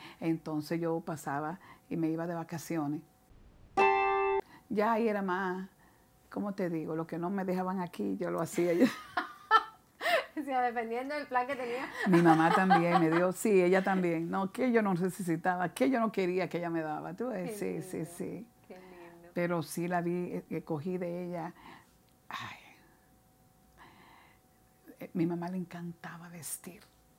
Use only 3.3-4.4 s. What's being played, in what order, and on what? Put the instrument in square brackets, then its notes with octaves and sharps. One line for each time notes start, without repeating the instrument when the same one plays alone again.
[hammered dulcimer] G4 A5 C6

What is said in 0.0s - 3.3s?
Entonces yo pasaba y me iba de vacaciones.